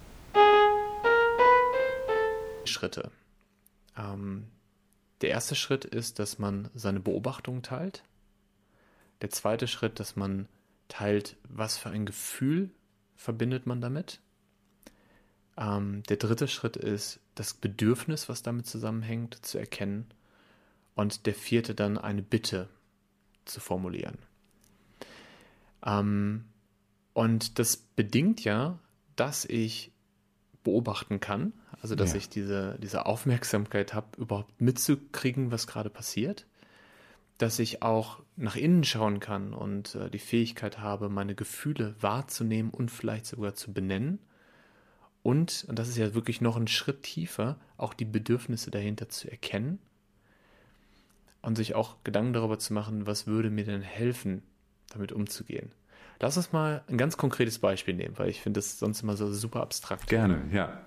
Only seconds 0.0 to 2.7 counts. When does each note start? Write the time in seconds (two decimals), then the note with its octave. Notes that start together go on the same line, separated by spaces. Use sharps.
0.35 G#4
1.04 A#4
1.39 B4
1.73 C5
2.08 A4